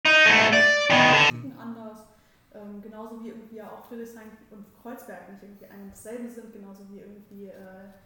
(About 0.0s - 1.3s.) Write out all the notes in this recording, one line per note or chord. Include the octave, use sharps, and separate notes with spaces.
D#4
G#2 A3
D5
D#3 B3
D3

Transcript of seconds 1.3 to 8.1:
Ticken anders. Ähm, genauso wie irgendwie ja auch Friedrichshain und Kreuzberg nicht irgendwie ein und dasselbe sind, genauso wie irgendwie äh,